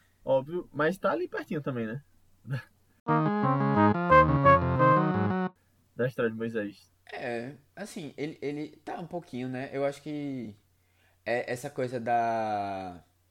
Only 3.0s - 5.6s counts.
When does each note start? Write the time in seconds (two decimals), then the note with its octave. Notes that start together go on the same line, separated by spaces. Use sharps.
3.08 D#3 A#3
3.26 G#3
3.43 C#3 C4
3.60 G#3
3.76 G#2 D#4
3.94 F3
4.10 D#2 C5
4.28 C#3
4.45 F2 C#5
4.62 C3
4.79 D#3 C5
4.97 F#3
5.14 G#2
5.30 F#3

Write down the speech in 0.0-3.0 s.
Óbvio, mas tá ali pertinho também, né? Da,